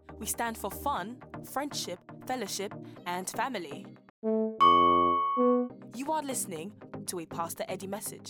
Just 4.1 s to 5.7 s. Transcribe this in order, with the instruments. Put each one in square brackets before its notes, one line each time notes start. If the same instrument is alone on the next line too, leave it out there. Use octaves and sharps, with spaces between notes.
[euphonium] A3
[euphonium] F2 [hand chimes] C#6 D6
[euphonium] B3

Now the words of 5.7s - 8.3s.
You are listening to a Pastor Eddie message.